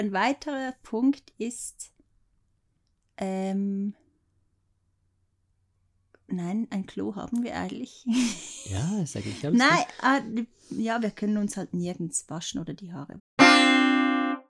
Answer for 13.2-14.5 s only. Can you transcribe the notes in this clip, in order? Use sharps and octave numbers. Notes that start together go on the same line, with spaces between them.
C4 D4 F4